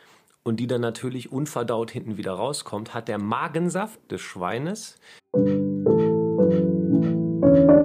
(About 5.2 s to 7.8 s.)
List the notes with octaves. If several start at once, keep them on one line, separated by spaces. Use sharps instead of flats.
G2 D3 B4
A2 E3 A4
F#2 E3 B4
A2 E3
E2 D3 C#4 C#5
D4 D5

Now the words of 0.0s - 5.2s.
und die dann natürlich unverdaut hinten wieder rauskommt, hat der Magensaft des Schweines